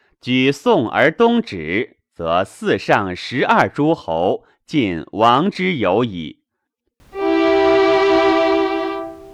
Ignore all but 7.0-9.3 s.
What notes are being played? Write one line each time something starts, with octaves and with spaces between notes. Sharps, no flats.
E4 G4